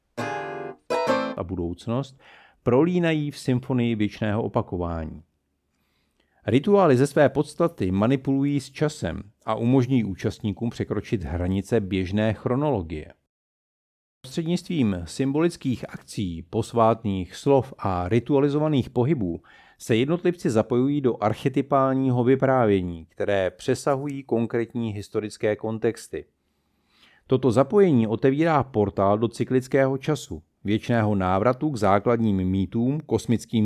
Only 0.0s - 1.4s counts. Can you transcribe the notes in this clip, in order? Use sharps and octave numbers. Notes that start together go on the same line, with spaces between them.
E2 D3 F4 G4 G#4
B4 E5 G5 A#5
E3 A3 C4 A4 C5 D5